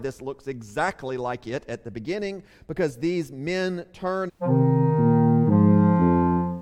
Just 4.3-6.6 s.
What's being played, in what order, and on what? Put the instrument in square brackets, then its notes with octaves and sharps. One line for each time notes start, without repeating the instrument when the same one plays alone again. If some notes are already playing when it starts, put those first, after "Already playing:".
[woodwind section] F3
[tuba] C3 [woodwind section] D#3
[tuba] A#2
[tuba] G#2 [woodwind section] F3
[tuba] F2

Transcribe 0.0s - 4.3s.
this looks exactly like it at the beginning because these men turn